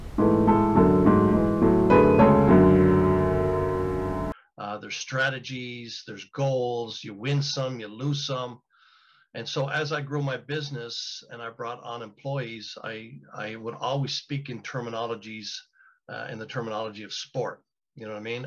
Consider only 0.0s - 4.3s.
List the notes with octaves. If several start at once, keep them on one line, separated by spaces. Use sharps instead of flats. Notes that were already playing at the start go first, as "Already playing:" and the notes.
G#2 E3 A3
A2 G#3 A4
F#2 D3 F#3 A4
G#2 F#3 A3
G#2 E3 G#3
A2 F#3 A3
F#2 D3 A3 G#4 B4
D2 C#3 G#3 A4 C#5
F#2 D3 F#3